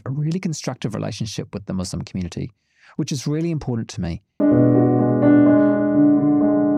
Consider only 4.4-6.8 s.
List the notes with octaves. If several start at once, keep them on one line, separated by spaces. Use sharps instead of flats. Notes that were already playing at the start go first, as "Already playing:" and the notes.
Already playing: G#3 D4
B2
F#4
G#3
D4
G#3
D4
D3
D3
G#3